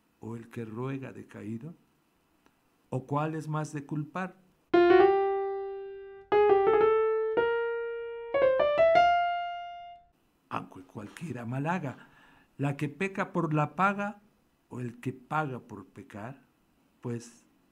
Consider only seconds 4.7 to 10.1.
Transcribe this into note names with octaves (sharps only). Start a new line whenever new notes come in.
F4
F#4
G4
G#4
G4
A4
G#4
A4
A#4
C#5
C5
D5
E5
F5